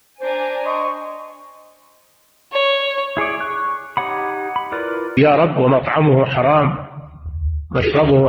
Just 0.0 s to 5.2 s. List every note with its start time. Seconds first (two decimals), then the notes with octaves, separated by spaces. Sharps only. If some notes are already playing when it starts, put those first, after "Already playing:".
0.21 D4 C5 G#5 A#5
0.65 D#5 C6 C#6
2.51 C#5
3.17 E4 G#4 C#5 D5
3.40 C#6 F#6
3.97 D#4 G4 C#5 F#5 B5
4.56 B5
4.72 E4 F4 A#4 B4 D5